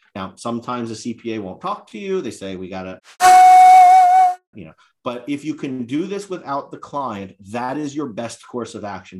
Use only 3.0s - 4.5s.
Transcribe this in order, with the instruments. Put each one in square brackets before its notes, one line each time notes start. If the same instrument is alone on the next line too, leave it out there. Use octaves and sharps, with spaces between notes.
[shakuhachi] F#5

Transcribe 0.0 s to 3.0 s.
Now sometimes the cpa won't talk to you. They say we gotta